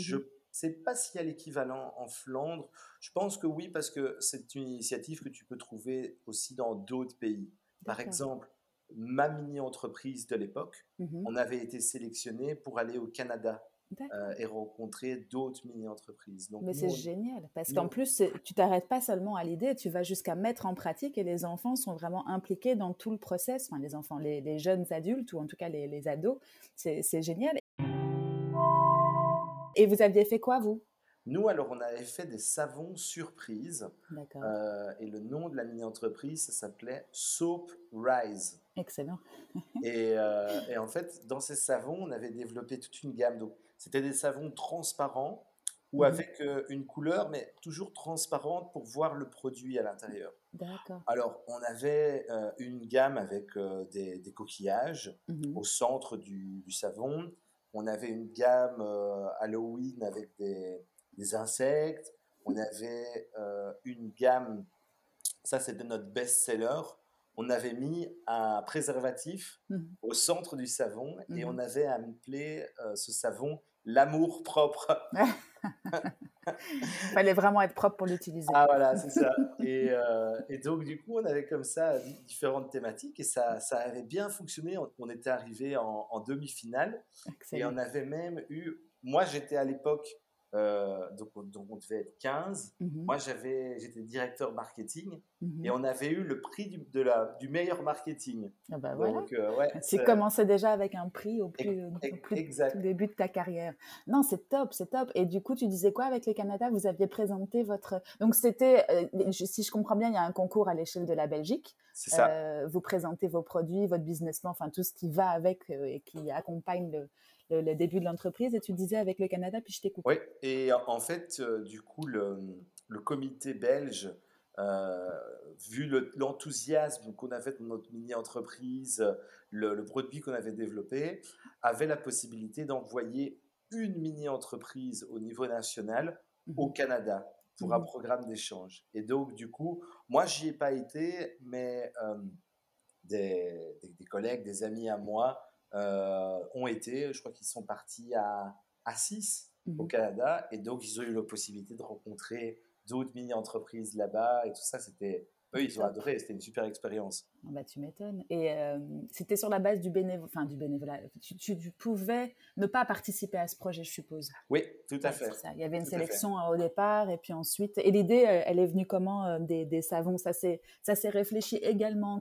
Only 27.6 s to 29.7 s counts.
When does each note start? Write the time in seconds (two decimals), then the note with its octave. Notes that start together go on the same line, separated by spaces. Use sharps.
27.79 C#3 E3 G4
28.54 E5 B5 C6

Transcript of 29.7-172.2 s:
Et vous aviez fait quoi, vous? Nous, alors, on avait fait des savons surprises. Euh, et le nom de la mini-entreprise, ça s'appelait Soap Rise. Excellent. Euh, et, en fait, dans ces savons, on avait développé toute une gamme. Donc, c'était des savons transparents ou mhm. avec euh, une couleur, mais toujours transparente pour voir le produit à l'intérieur. D'accord. Alors, on avait euh, une gamme avec des, coquillages mhm. au centre du, savon. On avait une gamme Halloween avec des, des, insectes. On avait une gamme, ça c'était notre best-seller, on avait mis un préservatif mmh. au centre du savon et on avait appelé euh, ce savon l'amour propre. Il fallait vraiment être propre pour l'utiliser. Ah voilà, c'est ça. Euh, et, donc du coup, on avait comme ça différentes thématiques et ça, ça avait bien fonctionné. On, était arrivé en, en demi-finale et on avait même eu. Moi, j'étais à l'époque euh, donc, donc, on devait être 15. Mhm. Moi, j'avais, j'étais directeur marketing mhm. et on avait eu le prix du, de la, du meilleur marketing. Ah bah donc, euh, ouais, tu commençais déjà avec un prix au plus, au plus début de ta carrière. Non, c'est top, c'est top. Et du coup, tu disais quoi avec le Canada? Vous aviez présenté votre. Donc, c'était, euh, si je comprends bien, il y a un concours à l'échelle de la Belgique. C'est ça. vous présentez vos produits, votre business plan, enfin tout ce qui va avec et qui accompagne le, le, début de l'entreprise et tu disais avec le Canada, puis je t'ai Oui, et en fait, euh, du coup, le, le comité belge, euh, vu l'enthousiasme qu'on avait dans notre mini-entreprise, le, le, produit qu'on avait développé, avait la possibilité d'envoyer une mini-entreprise au niveau national au mhm. Canada pour un mhm. programme d'échange. Et donc, du coup, moi, j'y ai pas été, mais euh, des, des, collègues, des amis à moi ont été, je crois qu'ils sont partis à, à 6 au mhm. Canada, et donc ils ont eu la possibilité de rencontrer d'autres mini-entreprises là-bas, et tout ça, c'était... Eux, ils ont adoré, c'était une super expérience. Ah bah, tu m'étonnes. Et euh, c'était sur la base du, bénévolat, enfin, du bénévolat. Tu, pouvais ne pas participer à ce projet, je suppose. Oui, tout à fait. Ça. Il y avait une sélection au départ, et puis ensuite. Et l'idée, elle est venue comment euh, des, des savons Ça s'est réfléchi également en